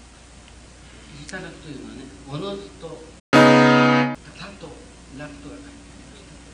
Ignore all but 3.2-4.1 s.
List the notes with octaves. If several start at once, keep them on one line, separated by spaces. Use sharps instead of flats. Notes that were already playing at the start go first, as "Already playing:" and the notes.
C#3 B3 D#4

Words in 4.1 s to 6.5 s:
他と楽とが